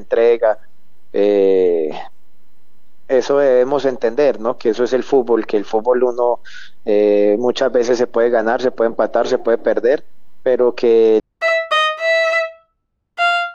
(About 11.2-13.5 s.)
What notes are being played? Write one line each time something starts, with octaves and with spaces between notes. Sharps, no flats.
E5
D#5
E5
F5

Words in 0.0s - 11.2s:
entrega. Eh, eso debemos entender, ¿no? Que eso es el fútbol, que el fútbol uno eh, muchas veces se puede ganar, se puede empatar, se puede perder, pero que